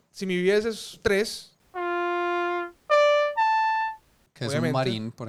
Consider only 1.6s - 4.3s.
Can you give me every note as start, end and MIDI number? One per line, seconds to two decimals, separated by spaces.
1.76 2.66 65
2.90 3.30 74
3.38 3.92 81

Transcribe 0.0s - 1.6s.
si mi BS es 3,